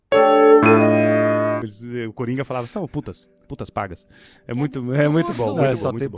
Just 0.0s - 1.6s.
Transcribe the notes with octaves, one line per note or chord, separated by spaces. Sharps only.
A3 D4 G4 A4 C#5
A2 E4 F4 D#7
D#5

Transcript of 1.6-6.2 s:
eles- O Coringa falava, são putas, putas pagas. É muito, é muito bom, muito É, bom, só muito tem bom.